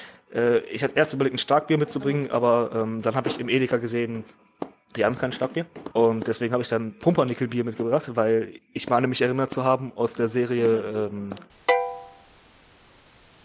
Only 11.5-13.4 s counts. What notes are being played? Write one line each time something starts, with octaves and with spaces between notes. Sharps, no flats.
B4 F5 G5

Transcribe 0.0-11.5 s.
Äh, ich hatte erst überlegt, ein Starkbier mitzubringen, aber ähm, dann habe ich im Edeka gesehen, die haben kein Starkbier. Und deswegen habe ich dann Pumpernickelbier mitgebracht, weil ich meine mich erinnert zu haben aus der Serie, ähm,